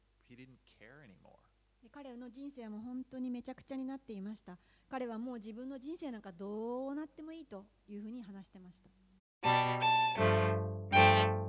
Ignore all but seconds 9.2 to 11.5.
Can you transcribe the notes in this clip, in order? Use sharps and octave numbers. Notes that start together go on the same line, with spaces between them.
B2 G3 A5
A5
G2 F3 A3
G2 F3 A3 G5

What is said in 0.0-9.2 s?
he didn't care anymore. で彼の人生はもう本当にめちゃくちゃになっていました。彼はもう自分の人生なんかどうなってもいいというふうに話してました。